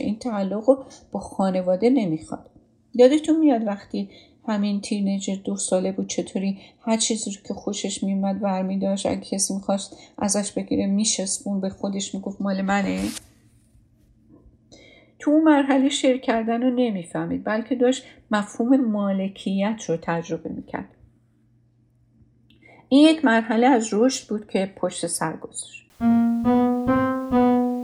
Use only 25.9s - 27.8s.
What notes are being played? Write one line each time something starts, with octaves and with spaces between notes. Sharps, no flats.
A#3
B3
C4
B3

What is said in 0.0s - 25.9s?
این تعلق رو با خانواده نمی‌خواد. یادتون میاد وقتی همین تینیجر دو ساله بود چطوری هر چیزی رو که خوشش میومد ورمی داشت اگه کسی می‌خواست ازش بگیره میشسبون به خودش می‌گفت مال منه؟ تو اون مرحله شیر کردن رو نمی‌فهمید بلکه داشت مفهوم مالکیت رو تجربه می‌کرد. این یک مرحله از رشد بود که پشت سر گذاشت.